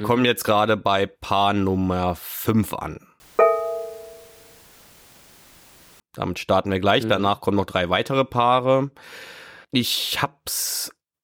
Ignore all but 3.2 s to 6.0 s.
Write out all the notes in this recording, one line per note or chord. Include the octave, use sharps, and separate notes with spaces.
A4 A#4 E5 G#5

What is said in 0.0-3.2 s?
kommen jetzt gerade bei Paar Nummer fünf an.